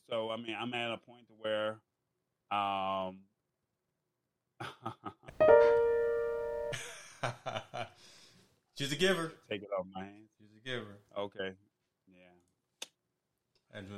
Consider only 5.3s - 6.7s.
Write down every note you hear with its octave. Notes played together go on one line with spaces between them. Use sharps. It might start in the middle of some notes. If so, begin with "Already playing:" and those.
D#5
A#4 D5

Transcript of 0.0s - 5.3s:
So I mean, I'm at a point to where, um,